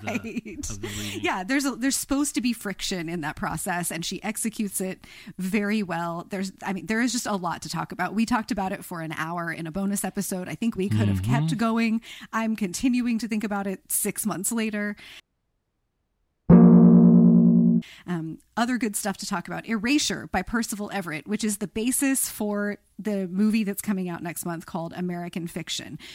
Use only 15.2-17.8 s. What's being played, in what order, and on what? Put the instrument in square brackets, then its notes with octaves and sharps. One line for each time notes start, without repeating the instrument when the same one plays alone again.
[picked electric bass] F3 F#3 A#3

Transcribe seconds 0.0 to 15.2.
of, the, of the reading. Yeah, there's a, there's supposed to be friction in that process, and she executes it very well. There's, I mean, there is just a lot to talk about. We talked about it for an hour in a bonus episode. I think we could have mm-hmm. kept going. I'm continuing to think about it six months later.